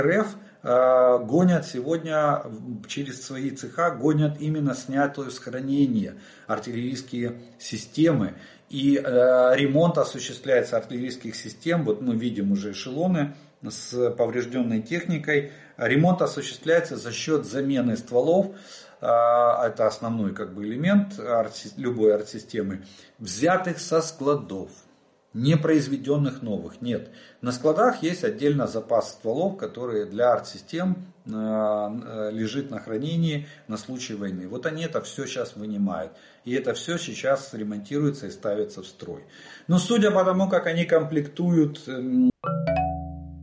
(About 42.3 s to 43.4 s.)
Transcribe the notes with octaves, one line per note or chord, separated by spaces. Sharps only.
C#3 E3
D#2 E5
F#5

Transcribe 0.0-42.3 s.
РФ э, гонят сегодня через свои цеха, гонят именно снятую с хранения артиллерийские системы. И э, ремонт осуществляется артиллерийских систем. Вот мы видим уже эшелоны с поврежденной техникой. Ремонт осуществляется за счет замены стволов а, это основной как бы элемент любой арт-системы, взятых со складов, не произведенных новых. Нет, на складах есть отдельно запас стволов, которые для арт-систем а, лежит на хранении на случай войны. Вот они это все сейчас вынимают. И это все сейчас ремонтируется и ставится в строй. Но судя по тому, как они комплектуют,